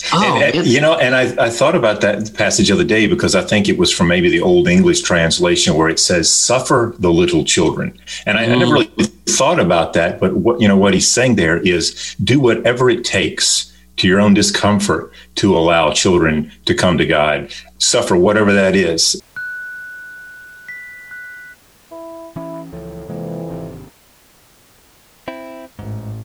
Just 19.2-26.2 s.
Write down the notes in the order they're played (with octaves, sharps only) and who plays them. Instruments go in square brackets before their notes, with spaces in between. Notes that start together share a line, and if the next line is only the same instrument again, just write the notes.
[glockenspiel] F#6
B6
F#6
[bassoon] E4
[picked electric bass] E3 C#4 [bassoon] E4
[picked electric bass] C#2 E3 F3 [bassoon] A2
[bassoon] F2 [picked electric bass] C3 G#3 A#3 [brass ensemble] E3
[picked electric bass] G#1 C3 D#3
[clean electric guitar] C4 E4
[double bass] A1 [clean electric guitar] G#2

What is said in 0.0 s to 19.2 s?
Oh, and, and, you know, and I, I thought about that passage the other day because I think it was from maybe the Old English translation where it says, suffer the little children. And I, mm. I never really thought about that. But what, you know, what he's saying there is do whatever it takes to your own discomfort to allow children to come to God, suffer whatever that is.